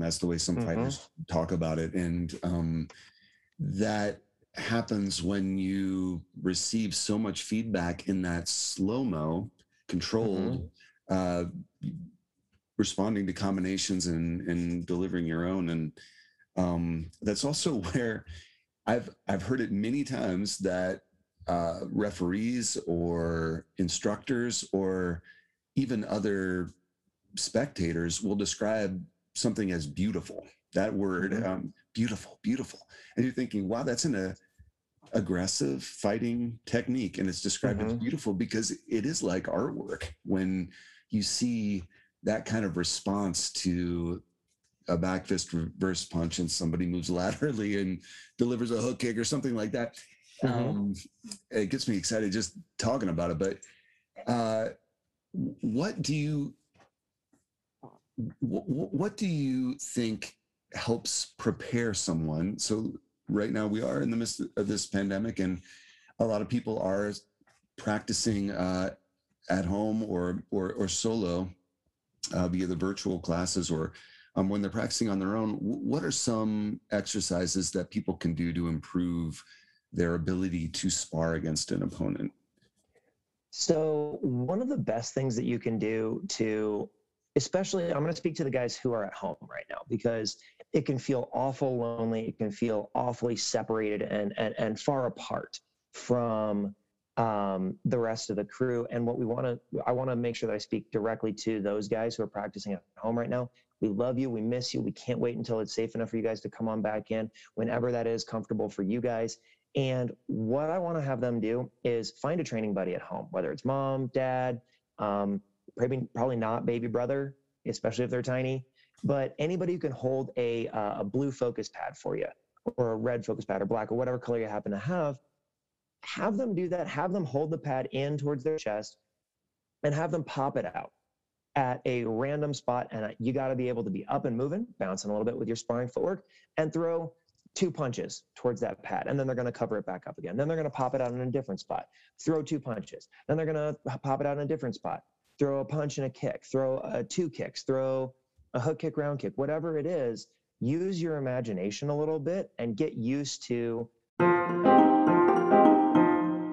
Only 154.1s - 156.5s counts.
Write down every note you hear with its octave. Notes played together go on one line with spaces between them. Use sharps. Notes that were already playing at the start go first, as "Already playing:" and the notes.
F3 F4
F4
G#3 C4 G4
D#4
F3 F4
G4
F4
G#3 C4 G4
D#4
F3 D#4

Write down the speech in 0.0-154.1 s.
That's the way some mm-hmm. fighters talk about it, and um, that happens when you receive so much feedback in that slow mo, controlled, mm-hmm. uh, responding to combinations and and delivering your own. And um, that's also where I've I've heard it many times that uh, referees or instructors or even other spectators will describe something as beautiful. That word, mm-hmm. um, beautiful, beautiful, and you're thinking, wow, that's an a aggressive fighting technique, and it's described mm-hmm. as beautiful because it is like artwork when you see that kind of response to a back fist reverse punch and somebody moves laterally and delivers a hook kick or something like that. Mm-hmm. Um, it gets me excited just talking about it. But uh, what do you what, what do you think helps prepare someone? So right now we are in the midst of this pandemic, and a lot of people are practicing uh, at home or or, or solo uh, via the virtual classes or um, when they're practicing on their own. What are some exercises that people can do to improve their ability to spar against an opponent? So, one of the best things that you can do to, especially, I'm going to speak to the guys who are at home right now because it can feel awful lonely. It can feel awfully separated and, and, and far apart from um, the rest of the crew. And what we want to, I want to make sure that I speak directly to those guys who are practicing at home right now. We love you. We miss you. We can't wait until it's safe enough for you guys to come on back in whenever that is comfortable for you guys. And what I want to have them do is find a training buddy at home, whether it's mom, dad, um, probably, probably not baby brother, especially if they're tiny, but anybody who can hold a, uh, a blue focus pad for you or a red focus pad or black or whatever color you happen to have, have them do that. Have them hold the pad in towards their chest and have them pop it out at a random spot. And you got to be able to be up and moving, bouncing a little bit with your sparring footwork and throw two punches towards that pad, and then they're going to cover it back up again. Then they're going to pop it out in a different spot, throw two punches. Then they're going to pop it out in a different spot, throw a punch and a kick, throw uh, two kicks, throw a hook kick, round kick, whatever it is. Use your imagination a little bit and get used to,